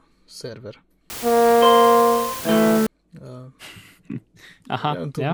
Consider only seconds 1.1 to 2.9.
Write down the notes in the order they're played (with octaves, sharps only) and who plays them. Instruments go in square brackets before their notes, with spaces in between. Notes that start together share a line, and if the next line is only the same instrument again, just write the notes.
[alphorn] A#3
[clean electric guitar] C5
[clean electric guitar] D2 A3 [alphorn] E3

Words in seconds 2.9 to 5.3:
Uh, Aha, ja, ja.